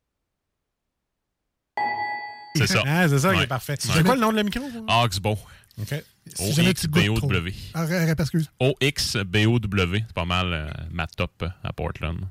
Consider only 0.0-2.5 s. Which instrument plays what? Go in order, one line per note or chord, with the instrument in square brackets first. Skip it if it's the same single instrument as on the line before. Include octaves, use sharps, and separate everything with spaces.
[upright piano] G#5 [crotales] B6